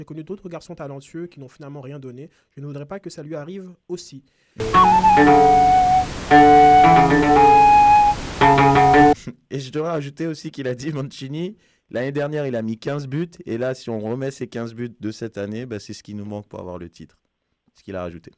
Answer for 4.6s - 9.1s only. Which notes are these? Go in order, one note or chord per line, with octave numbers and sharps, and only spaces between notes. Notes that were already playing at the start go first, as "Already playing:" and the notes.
Already playing: A2
F#3 C#6
G#5
A5
A5
G#5
D3
C#3 F#5
D3 F#5
E3
C#3
D3
D3
F#5
C#3 G#5
C#3 A5
C#3 G#5
C#3 F#5
D3